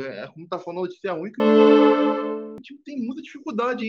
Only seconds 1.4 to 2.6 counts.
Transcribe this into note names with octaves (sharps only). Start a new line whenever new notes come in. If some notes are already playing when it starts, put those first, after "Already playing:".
Already playing: A3 D4 A4 C5